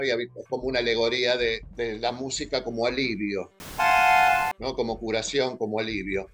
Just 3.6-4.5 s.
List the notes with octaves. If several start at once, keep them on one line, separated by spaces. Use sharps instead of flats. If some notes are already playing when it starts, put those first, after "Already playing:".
F5 F#5 G#5 A5 C6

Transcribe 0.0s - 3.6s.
Y es como una alegoría de la música como alivio.